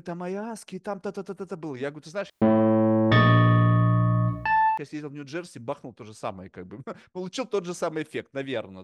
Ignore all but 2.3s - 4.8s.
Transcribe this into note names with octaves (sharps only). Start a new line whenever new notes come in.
A2
A#1 D#5 C#6 A6
A5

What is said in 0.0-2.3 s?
там айаски, там та-та-та-та был. Я говорю, ты знаешь,